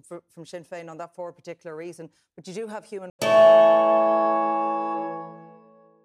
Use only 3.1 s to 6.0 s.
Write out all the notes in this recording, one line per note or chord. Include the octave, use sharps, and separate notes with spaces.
E3 A3 C#5